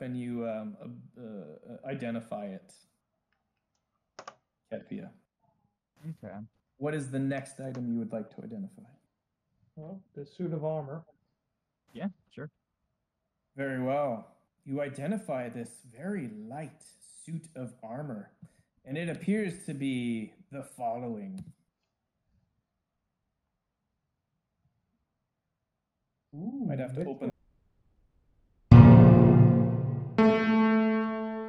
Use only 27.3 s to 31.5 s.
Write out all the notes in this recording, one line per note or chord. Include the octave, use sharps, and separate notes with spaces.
A#2 C#3 F3
A3